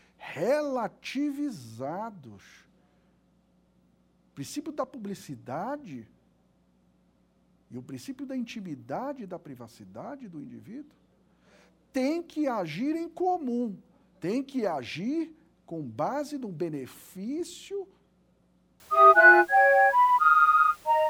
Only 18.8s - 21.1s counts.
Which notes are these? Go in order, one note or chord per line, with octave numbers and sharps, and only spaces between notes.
G4 E5 D#6
F4 E5 G#5 F#6
C#5 G5 G#6
B5
D#6 F6
D#5 A#5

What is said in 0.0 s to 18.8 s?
relativizados. Princípio da publicidade e o princípio da intimidade e da privacidade do indivíduo tem que agir em comum, tem que agir com base no benefício